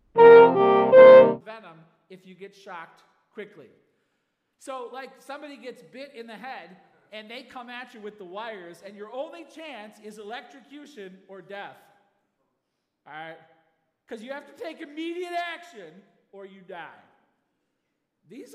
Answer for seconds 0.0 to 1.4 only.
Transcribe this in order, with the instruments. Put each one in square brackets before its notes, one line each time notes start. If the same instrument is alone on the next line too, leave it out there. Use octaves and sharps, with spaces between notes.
[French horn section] C3 F3 C4 A#4
C3 G3 A#3 G4
C3 D#3 G3 A#3 C5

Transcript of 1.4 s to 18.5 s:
venom if you get shocked quickly. So, like somebody gets bit in the head and they come at you with the wires, and your only chance is electrocution or death. All right? Because you have to take immediate action or you die. These